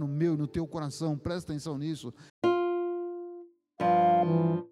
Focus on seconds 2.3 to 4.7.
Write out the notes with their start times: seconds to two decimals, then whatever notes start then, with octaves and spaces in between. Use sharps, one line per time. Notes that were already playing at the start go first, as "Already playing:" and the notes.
2.44 F4
3.80 G2 F3 F5
4.26 E3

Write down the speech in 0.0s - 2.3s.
no meu e no teu coração, presta atenção nisso,